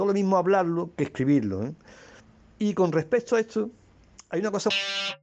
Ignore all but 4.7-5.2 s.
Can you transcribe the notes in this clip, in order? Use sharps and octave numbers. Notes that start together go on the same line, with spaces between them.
G3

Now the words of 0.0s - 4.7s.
es lo mismo hablarlo que escribirlo. ¿eh? Y con respecto a esto, hay una cosa